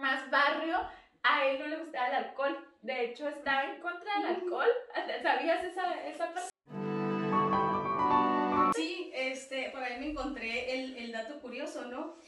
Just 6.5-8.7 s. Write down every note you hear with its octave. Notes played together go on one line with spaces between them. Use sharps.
D3 G3 B3 E4 A4
A5 C#6
C#6
G5 B5
D6
C#6
G3 B3 D4 F#4 B5
A5 C#6
D6
C#6 E6